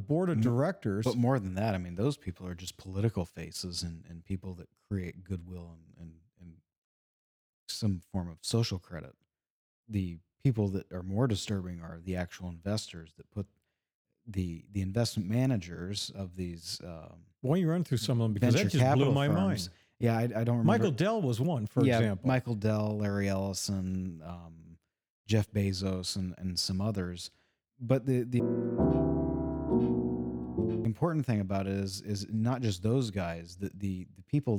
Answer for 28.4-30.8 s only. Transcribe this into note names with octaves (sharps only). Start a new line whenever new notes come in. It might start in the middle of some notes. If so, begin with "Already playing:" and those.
Already playing: A#2 F#3 B3 E4
D2 C3 E3
B2 F#3 A#3 D#4
A2 F3 A3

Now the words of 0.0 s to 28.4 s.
board of directors. But more than that, I mean, those people are just political faces and, and people that create goodwill and, and, and some form of social credit. The people that are more disturbing are the actual investors that put the the investment managers of these um, Why don't you run through some of them because that just blew my firms. mind. Yeah, I, I don't remember. Michael Dell was one, for yeah, example. Michael Dell, Larry Ellison, um, Jeff Bezos, and and some others. But the the